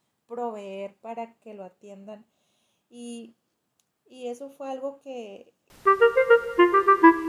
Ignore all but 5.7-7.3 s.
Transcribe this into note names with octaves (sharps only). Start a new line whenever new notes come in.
G4
A#4
C5
A#4
F4
G4
G4
E4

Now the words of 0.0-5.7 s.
proveer para que lo atiendan. Y, eso fue algo que,